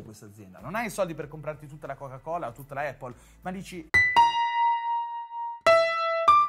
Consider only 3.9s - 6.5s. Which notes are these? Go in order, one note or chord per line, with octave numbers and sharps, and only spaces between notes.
B6
A#5
E5
D6